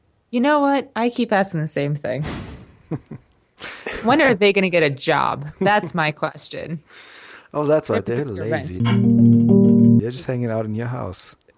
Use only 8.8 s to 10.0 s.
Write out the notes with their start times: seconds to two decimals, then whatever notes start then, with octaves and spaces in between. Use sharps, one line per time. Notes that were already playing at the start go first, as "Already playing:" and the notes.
Already playing: A#2
8.89 G3
9.04 A#3
9.18 A#2
9.33 A#2
9.49 G3
9.64 A#3
9.79 A#2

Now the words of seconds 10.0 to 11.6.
They're just hanging out in your house.